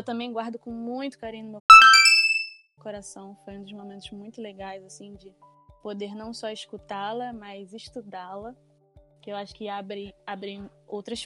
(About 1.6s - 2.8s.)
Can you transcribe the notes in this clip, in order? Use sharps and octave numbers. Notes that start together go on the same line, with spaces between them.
E6
G6
D7
E7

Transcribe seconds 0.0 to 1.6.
eu também guardo com muito carinho no meu